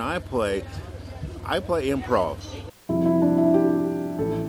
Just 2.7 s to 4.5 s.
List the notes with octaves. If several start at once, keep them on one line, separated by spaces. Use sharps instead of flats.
F2 C3 G3 E4
E4
D4
E4
G4
A1 A2 E3 A4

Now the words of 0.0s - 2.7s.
I play, I play improv.